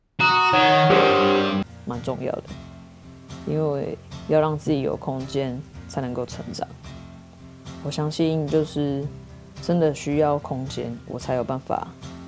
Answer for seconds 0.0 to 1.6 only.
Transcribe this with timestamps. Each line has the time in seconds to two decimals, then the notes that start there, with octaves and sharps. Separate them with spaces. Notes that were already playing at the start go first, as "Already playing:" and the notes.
0.20 F#4 A#5 D#6
0.53 D#3 C#5 F#5
0.90 G2 G3 G4 A#4 C5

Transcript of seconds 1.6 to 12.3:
蛮重要的，因为要让自己有空间才能够成长。我相信就是真的需要空间，我才有办法